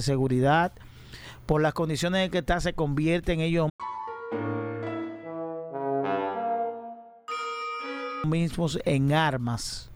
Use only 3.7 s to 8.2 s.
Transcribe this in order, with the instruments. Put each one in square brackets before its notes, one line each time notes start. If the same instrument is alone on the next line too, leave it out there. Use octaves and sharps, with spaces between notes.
[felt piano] A5 B5 C#6
A#4
A2 A#3 D4 A#4
E4 E5
[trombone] E3
C#3
G2
A#3
[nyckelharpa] A#4 A#5 [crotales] D#6 D7
[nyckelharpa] C#4 B4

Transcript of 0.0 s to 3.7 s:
seguridad. Por las condiciones en que está se convierten ellos